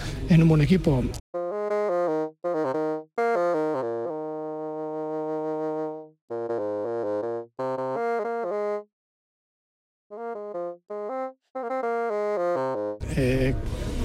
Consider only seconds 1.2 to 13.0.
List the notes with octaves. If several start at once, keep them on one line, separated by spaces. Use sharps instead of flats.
F3
G#3
G#3
F3
D#3
F3
D#3
C3
D#3
A#3
F3
D#3
C3
A#2
F3
D#3
A#2
A#2
G#2
A#2
G#2
A#2
C3
C3
A#3
G#3
A#3
F3
G#3
G#3
A#3
G#3
F3
G#3
C4
C4
A#3
C4
A#3
G#3
F3
C3
G#2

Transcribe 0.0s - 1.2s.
en un buen equipo.